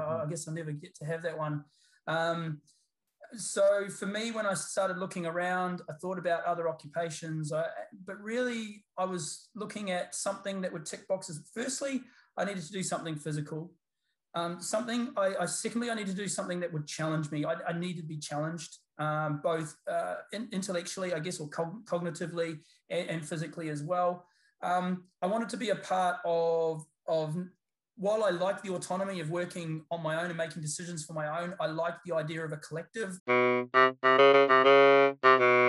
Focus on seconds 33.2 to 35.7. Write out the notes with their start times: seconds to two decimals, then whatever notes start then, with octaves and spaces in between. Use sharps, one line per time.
33.28 B2
33.74 C3
34.04 C3
34.18 C#3
34.33 C#3
34.49 C3
34.64 C#3
35.24 C3
35.39 B2